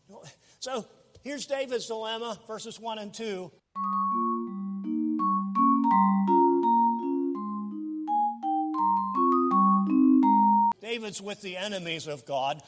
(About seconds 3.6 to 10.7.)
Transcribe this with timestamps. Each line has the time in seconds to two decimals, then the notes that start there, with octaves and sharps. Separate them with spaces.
3.75 G3 C#6
3.84 D#6
3.93 C#6
4.11 A#3 F4
4.47 G3
4.84 A#3 D#4
5.19 G3 C#6
5.55 A#3 C#4 C#6
5.84 A#5
5.91 G3 C6
6.28 C#4 F4 A#5
6.63 A#3 A#5
6.99 C#4 F4
7.35 G#3 C6
7.71 D#4
8.08 A#3 G#5
8.43 D#4 G5
8.74 C6
8.78 G3 A#5
8.97 C6
9.14 C4 F4 C#6
9.32 D#6
9.51 G3 C#6
9.87 C4 D#4
10.23 G#3 A#5